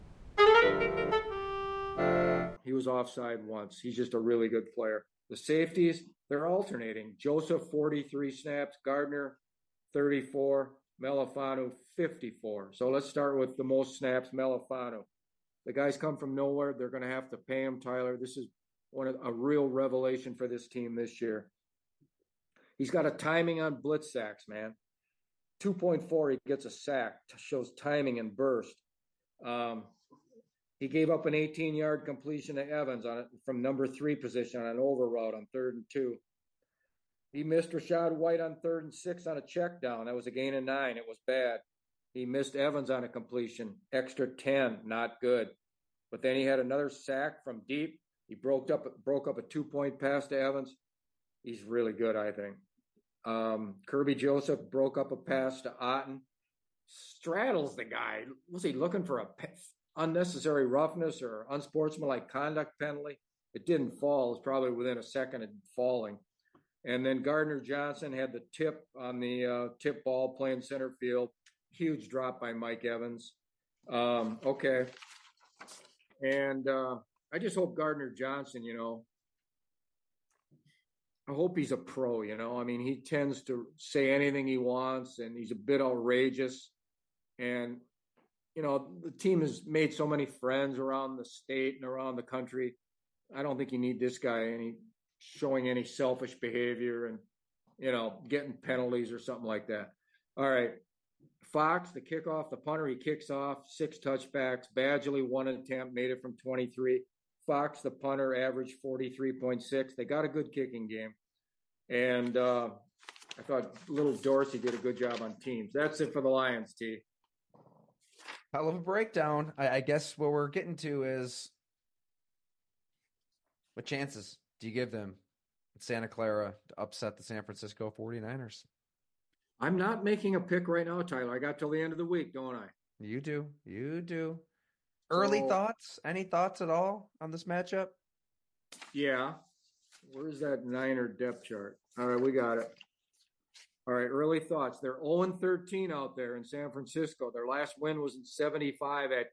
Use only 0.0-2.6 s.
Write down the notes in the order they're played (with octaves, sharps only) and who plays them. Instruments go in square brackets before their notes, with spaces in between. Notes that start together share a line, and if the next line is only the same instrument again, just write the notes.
[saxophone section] G#4
A4
A#4
G2 D3 F3 A3 B4
A#4
A#4
A4
G4
F2 C3 F3 A3 D4